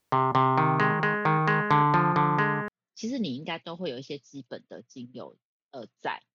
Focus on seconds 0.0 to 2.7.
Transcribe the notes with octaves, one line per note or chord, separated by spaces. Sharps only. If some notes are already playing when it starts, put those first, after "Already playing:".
C3
C3
D#3
G#3
G#3
D#3
G#3
D3
F3
D3
G#3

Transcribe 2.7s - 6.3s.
其实你应该都会有一些基本的精油呃在。